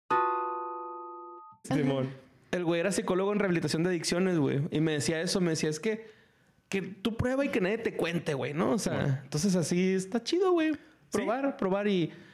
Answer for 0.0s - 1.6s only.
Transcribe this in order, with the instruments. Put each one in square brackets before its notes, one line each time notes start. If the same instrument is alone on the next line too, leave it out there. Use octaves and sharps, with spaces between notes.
[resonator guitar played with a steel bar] F4 F#4 B4 [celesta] A5 [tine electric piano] D#6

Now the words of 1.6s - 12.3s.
Simón. El güey era psicólogo en rehabilitación de adicciones, güey. Y me decía eso, me decía, es que, que tú prueba y que nadie te cuente, güey, ¿no? O sea, entonces así está chido, güey. Probar, probar y